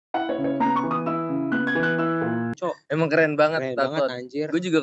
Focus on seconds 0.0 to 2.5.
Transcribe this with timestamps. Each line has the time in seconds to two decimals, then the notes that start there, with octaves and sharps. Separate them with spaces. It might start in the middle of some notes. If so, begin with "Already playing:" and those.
0.14 E4 F#5
0.29 C#5
0.38 C#3
0.44 C#5
0.60 B3 A#5
0.76 C#6
0.83 E3
0.91 D#6
1.06 E4 E6
1.29 C#3
1.52 B3 F#6
1.67 G#6
1.75 E3
1.83 F#6
1.98 E4 E6
2.21 A#2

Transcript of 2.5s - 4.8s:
Cok. emang keren banget Keren tato banget anjir. gue juga